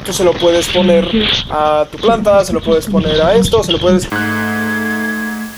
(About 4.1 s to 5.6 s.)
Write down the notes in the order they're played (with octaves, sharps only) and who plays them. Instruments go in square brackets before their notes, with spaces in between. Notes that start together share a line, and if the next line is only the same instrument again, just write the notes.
[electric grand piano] G#2 F#6 [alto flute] A3 [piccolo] G#6